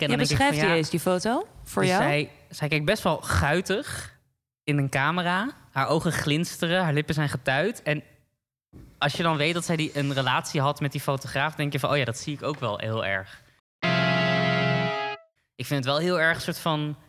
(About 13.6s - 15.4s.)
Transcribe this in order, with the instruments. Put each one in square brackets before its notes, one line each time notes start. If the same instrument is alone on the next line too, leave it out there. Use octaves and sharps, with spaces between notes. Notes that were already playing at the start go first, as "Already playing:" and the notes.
[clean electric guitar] C2 F3 [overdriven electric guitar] G#4 F5 [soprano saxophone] E5